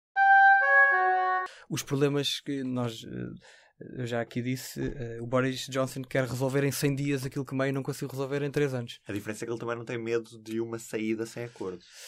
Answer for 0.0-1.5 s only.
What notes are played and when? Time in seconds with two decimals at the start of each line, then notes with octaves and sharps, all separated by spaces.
0.16 G5
0.62 C#5
0.92 F#4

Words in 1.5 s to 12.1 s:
os problemas que nós uh, eu já aqui disse, uh, o Boris Johnson quer resolver em 100 dias aquilo que meio não conseguiu resolver em 3 anos. A diferença é que ele também não tem medo de uma saída sem acordo.